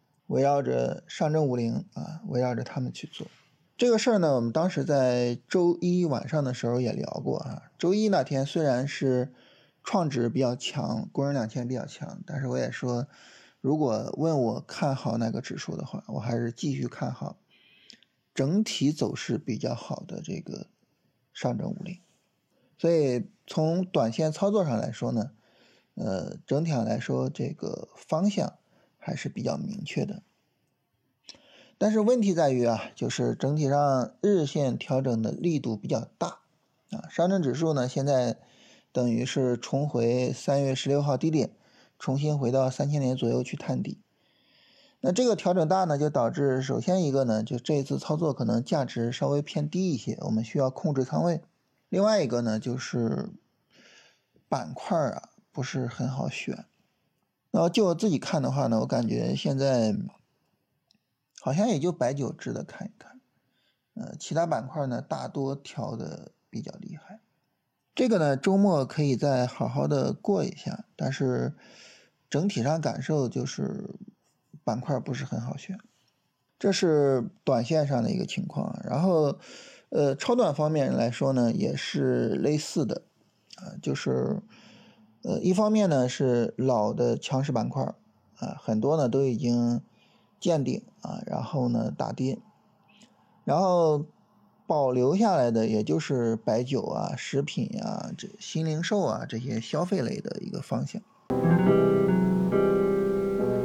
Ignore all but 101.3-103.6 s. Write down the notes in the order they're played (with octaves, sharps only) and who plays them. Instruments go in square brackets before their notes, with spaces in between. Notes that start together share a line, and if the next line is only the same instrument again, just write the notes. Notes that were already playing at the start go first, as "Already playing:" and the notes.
Already playing: [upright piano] E2 B2 G3 C4
[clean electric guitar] E3
F3
F#3
[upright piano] C3 E3 G#3 [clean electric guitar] G3
[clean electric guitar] F#3
[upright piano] E3 G#3 C4 F4 G#4 [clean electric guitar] G3
[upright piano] B2 G#3